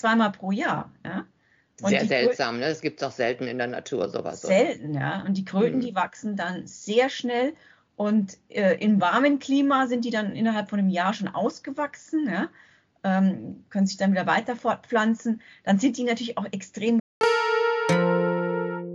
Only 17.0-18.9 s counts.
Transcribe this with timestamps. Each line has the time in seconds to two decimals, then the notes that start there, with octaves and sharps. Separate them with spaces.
17.21 A4 A#4
17.89 F3 B5